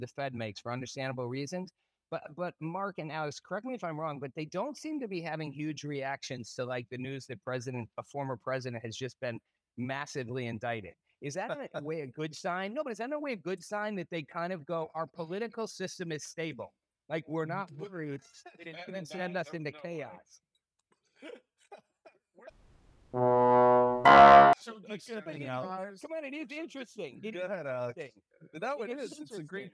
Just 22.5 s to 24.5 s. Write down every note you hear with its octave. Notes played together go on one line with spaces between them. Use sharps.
B2
C#2 F5 B5 C6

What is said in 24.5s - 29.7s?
so good Alex. Come on, it is interesting. It go ahead, Alex. No, it, it is. It's a great